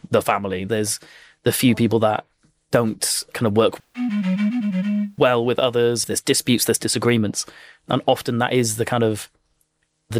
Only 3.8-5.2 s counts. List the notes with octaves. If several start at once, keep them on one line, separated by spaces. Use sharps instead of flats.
B3
G#3
F#3
G#3
B3
G#3
F#3
G#3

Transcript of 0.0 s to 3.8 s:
the family. There's the few people that don't kind of work